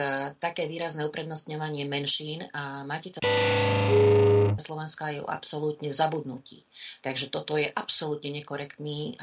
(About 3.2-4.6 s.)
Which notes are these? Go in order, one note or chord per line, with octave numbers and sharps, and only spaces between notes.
G#2 B4
G#4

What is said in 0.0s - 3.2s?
e, také výrazné uprednostňovanie menšín a Matica